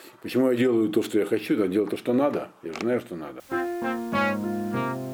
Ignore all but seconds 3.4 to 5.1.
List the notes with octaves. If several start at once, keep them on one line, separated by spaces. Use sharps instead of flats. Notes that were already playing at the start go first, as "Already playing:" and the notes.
C4 F4
A#3 C4
G#2 C#4
F4
C3 A#3